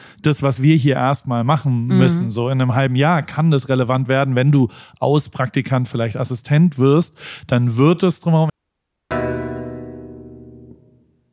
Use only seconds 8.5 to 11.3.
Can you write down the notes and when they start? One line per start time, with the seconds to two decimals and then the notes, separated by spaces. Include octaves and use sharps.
9.11 D#2 B2 B4 E5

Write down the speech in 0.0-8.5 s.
das, was wir hier erstmal machen Mhm. müssen. So in einem halben Jahr kann das relevant werden, wenn du aus Praktikant vielleicht Assistent wirst, dann wird es drumherum.